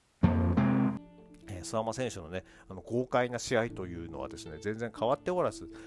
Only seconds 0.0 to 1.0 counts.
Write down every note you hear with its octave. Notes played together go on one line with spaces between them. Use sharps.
F2 F3 A#3
C3 G#3 C4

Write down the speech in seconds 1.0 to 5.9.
えー、諏訪間選手のね、あの豪快な試合というのはですね、全然変わっておらず、